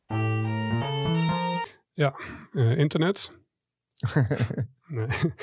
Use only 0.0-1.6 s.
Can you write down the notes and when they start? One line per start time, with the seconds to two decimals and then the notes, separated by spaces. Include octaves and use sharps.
0.10 A2 G4
0.46 A#4
0.70 A#2
0.81 C#3 A4
1.05 E3
1.16 A#4
1.29 F3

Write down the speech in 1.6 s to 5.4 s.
Ja, internet. nee,